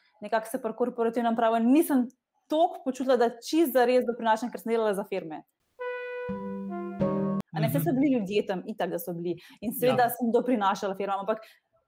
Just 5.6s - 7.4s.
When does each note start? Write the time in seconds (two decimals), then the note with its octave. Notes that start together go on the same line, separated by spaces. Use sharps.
5.80 B4
6.29 G3
6.70 F4
7.00 D#3 G3 D#4 C#5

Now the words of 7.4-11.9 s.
Ne, vse so bili ljudje tam, itak, da so bili. In seveda ja. sem doprinašala firmam, ampak